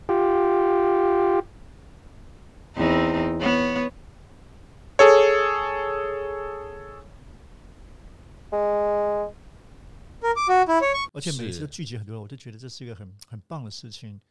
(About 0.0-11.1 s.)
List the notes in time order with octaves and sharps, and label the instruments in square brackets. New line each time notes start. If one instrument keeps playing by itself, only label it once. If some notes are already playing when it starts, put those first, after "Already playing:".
[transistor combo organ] F4 G4
[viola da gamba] E2 C4 D#4
B3 C#5
[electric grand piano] G#4 A4 C#5
[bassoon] G#3
[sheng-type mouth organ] A#4
D6
F#4
E4
C#5
C#6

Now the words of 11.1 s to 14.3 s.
而且每次都聚集很多人，我就觉得这是一个很很棒的事情。